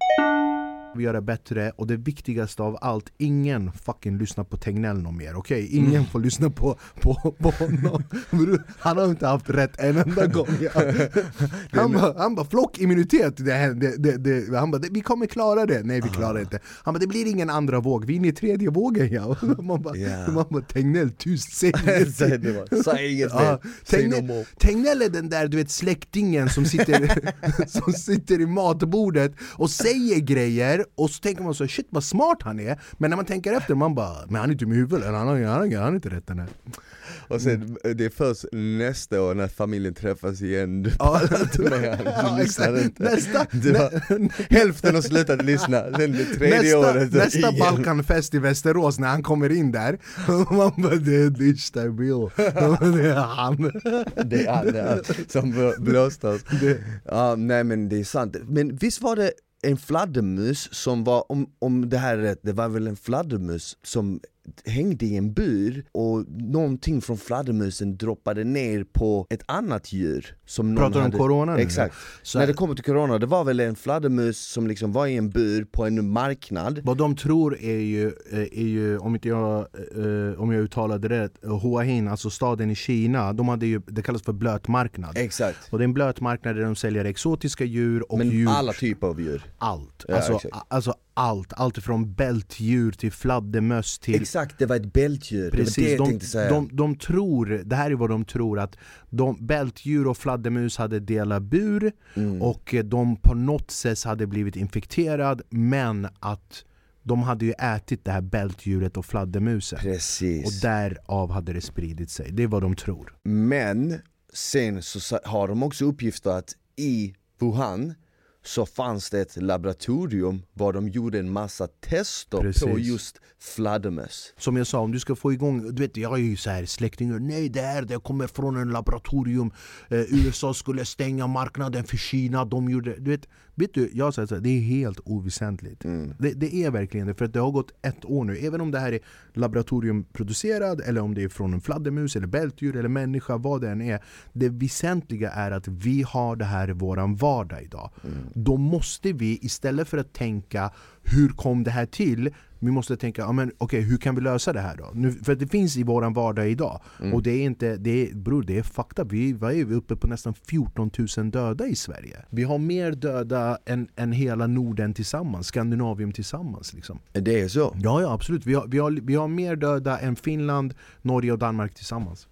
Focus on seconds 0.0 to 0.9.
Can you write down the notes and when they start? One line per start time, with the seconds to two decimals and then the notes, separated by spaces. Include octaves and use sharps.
0.01 F#5
0.10 D#5
0.18 D4